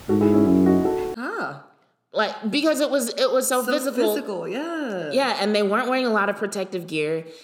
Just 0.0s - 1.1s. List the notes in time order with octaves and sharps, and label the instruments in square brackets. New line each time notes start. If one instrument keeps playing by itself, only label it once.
[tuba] G#2 [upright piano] F#4 A4
[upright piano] E4 G#4
C#4 E4
[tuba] F#2 [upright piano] C#4 E4
[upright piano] D#4 F#4
F#4 A4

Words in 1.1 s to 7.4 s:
Ah, Like because it was it was so, so physical. physical. Yeah. Yeah, and they weren't wearing a lot of protective gear